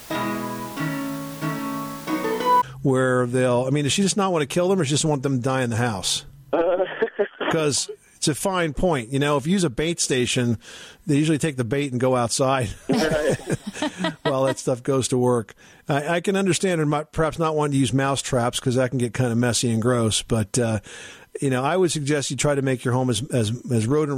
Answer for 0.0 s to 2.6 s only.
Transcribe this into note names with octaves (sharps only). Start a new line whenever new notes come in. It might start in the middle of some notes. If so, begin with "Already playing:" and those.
B2 G#3 C#4 E4 D#5
D#3 A3 C#4
D#3 A3 C#4
F#3 B3 D#4 C#5
A4
B4